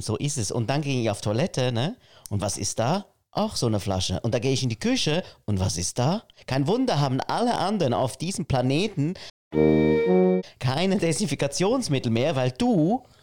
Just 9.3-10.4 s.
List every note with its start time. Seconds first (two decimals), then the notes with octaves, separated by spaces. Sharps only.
9.54 D#2 A#4
10.07 F#3